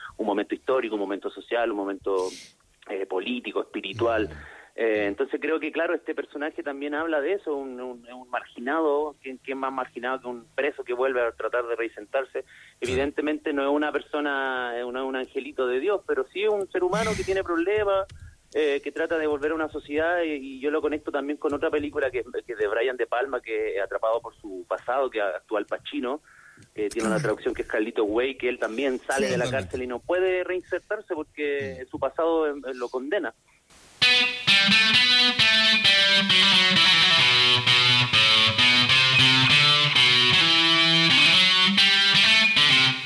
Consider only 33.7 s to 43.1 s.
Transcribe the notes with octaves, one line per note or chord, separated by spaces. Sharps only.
B3
G3
A3
B3
A3
G3
F#3
G3
F#3
E3
F#3
E3
F#3
E3
C3
B2
B2
A2
B2
C3
C3
D3
B2
F#3
E3
C3
D3
E3
F#3
G3
G3
A3
D3
C3